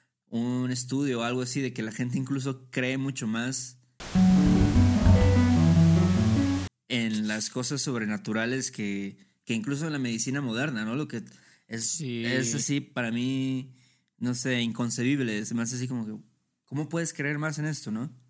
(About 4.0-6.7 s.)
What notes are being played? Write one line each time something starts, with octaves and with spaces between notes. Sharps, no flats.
G#2 F#3
B2
D3
A2
G#2 F#4
F#2 B3
G#3
G#2
F#2
B4
F#2
B3
E3
E3
F#3
A2
C#4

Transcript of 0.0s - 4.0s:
un estudio o algo así de que la gente incluso cree mucho más